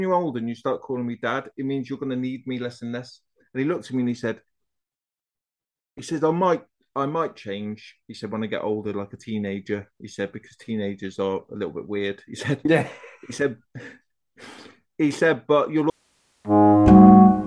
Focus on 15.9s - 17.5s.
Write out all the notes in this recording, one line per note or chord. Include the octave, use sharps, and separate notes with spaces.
G#2 G#3
G3 A3 F#4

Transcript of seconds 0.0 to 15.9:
you're older and you start calling me dad, it means you're going to need me less and less. And he looked at me and he said, he said I might I might change. He said when I get older, like a teenager. He said because teenagers are a little bit weird. He said Yeah. he said he said but you'll